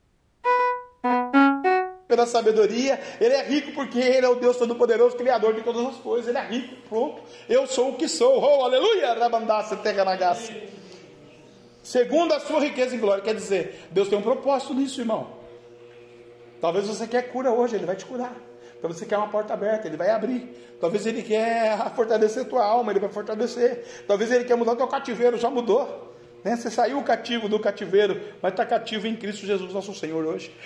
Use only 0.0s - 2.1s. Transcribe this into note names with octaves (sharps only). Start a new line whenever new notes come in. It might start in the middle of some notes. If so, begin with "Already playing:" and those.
B4
B3
C#4
F#4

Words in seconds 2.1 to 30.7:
pela sabedoria, ele é rico porque ele é o Deus Todo-Poderoso, Criador de todas as coisas, ele é rico, pronto. Eu sou o que sou, oh, aleluia, rabandaça, teganagaça. Segundo a sua riqueza e glória, quer dizer, Deus tem um propósito nisso, irmão. Talvez você quer cura hoje, ele vai te curar. Talvez você quer uma porta aberta, ele vai abrir. Talvez ele quer fortalecer a tua alma, ele vai fortalecer. Talvez ele quer mudar o teu cativeiro, já mudou. Né? Você saiu cativo do cativeiro, mas está cativo em Cristo Jesus, nosso Senhor, hoje.